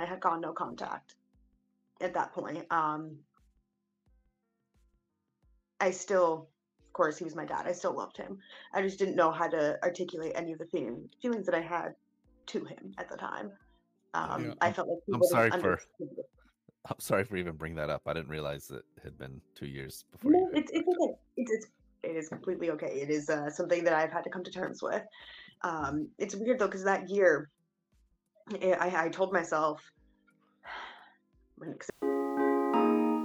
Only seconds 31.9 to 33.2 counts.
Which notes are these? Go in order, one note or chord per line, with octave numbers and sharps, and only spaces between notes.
C#4 F4 G#4
C#4 F4 G#4
A#3 D#4 G#4 A#5 D#6